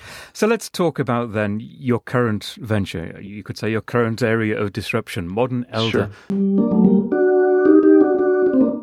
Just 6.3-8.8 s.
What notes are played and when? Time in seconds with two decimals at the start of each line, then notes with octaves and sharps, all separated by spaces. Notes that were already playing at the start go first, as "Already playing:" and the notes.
Already playing: G3
6.58 A#3 D4
6.71 F#3 A3
6.84 G3 A#3
7.12 D4 F#4
7.65 D#4 G4
7.83 D#4 G4
8.01 D4 F#4
8.18 D4 F#4
8.46 D4
8.54 C4
8.61 A#3 D4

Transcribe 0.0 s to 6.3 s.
So let's talk about then your current venture. You could say your current area of disruption, Modern Elder Sure.